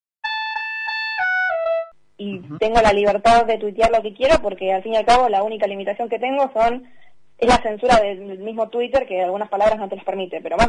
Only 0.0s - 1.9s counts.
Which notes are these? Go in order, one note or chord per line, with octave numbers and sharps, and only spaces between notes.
A5
A5
A5
F#5
E5
E5